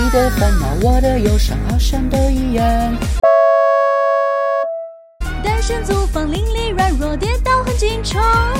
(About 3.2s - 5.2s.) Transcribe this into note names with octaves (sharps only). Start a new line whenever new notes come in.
C#5 E5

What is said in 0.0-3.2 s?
你的烦恼，我的忧伤，好像都一样。